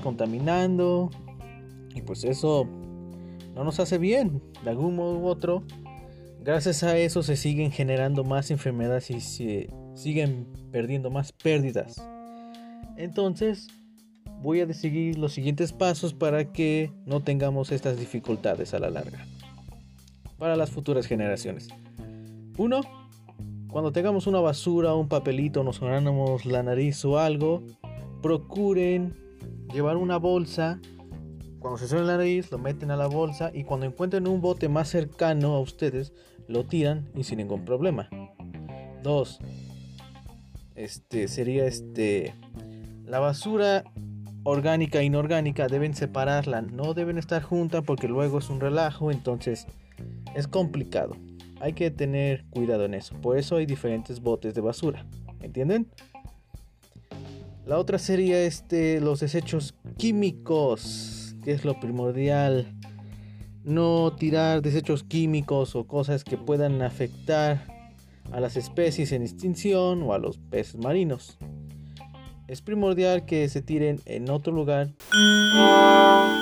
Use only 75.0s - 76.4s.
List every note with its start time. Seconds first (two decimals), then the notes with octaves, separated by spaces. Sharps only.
75.12 G#3 F#6 G7
75.53 G3 A3 D4 E4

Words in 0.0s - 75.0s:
contaminando. Y pues eso no nos hace bien, de algún modo u otro. Gracias a eso se siguen generando más enfermedades y se siguen perdiendo más pérdidas. Entonces, voy a seguir los siguientes pasos para que no tengamos estas dificultades a la larga. Para las futuras generaciones. Uno, cuando tengamos una basura, un papelito, nos sonamos la nariz o algo, procuren llevar una bolsa. Cuando se suena la nariz, lo meten a la bolsa y cuando encuentren un bote más cercano a ustedes, lo tiran y sin ningún problema. Dos, este sería este la basura orgánica e inorgánica deben separarla, no deben estar juntas porque luego es un relajo, entonces es complicado. Hay que tener cuidado en eso. Por eso hay diferentes botes de basura. ¿Entienden? La otra sería este los desechos químicos, que es lo primordial. No tirar desechos químicos o cosas que puedan afectar a las especies en extinción o a los peces marinos es primordial que se tiren en otro lugar